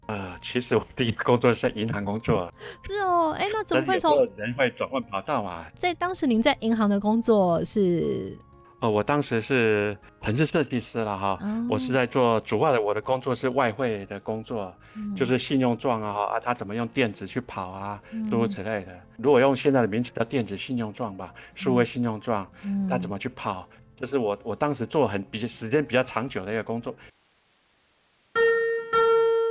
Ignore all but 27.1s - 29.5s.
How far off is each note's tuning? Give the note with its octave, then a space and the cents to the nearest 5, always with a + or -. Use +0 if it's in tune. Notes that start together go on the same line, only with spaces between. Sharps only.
A#4 -25
A#4 -40